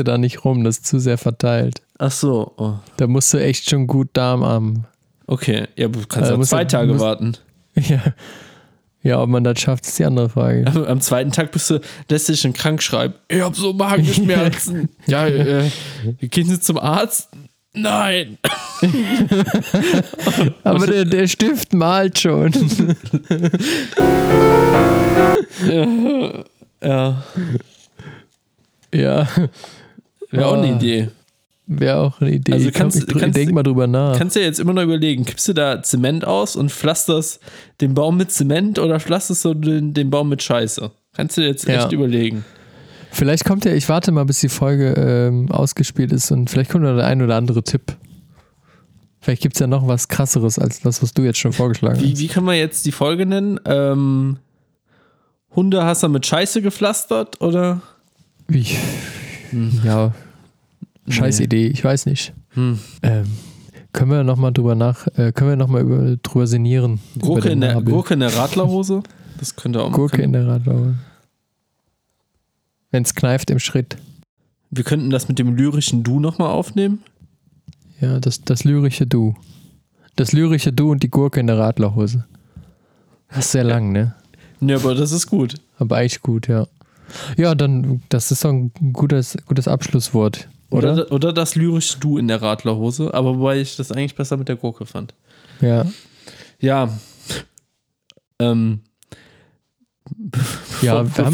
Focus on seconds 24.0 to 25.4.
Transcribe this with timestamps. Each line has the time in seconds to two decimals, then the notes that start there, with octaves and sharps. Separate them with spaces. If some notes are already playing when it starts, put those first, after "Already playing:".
Already playing: C#2 C#3 F3 F#4
24.30 C#2 C#3 F3 A4
24.41 A4
24.52 A#4
24.62 A4
24.73 A1 A2 F3 F4
25.15 A2 F3 F#4